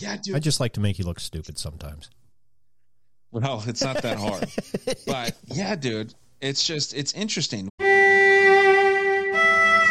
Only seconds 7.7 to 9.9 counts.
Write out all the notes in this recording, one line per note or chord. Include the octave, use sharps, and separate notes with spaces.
G4
E5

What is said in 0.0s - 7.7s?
yeah, dude. I just like to make you look stupid sometimes. Well, it's not that hard. but yeah, dude, it's just it's interesting.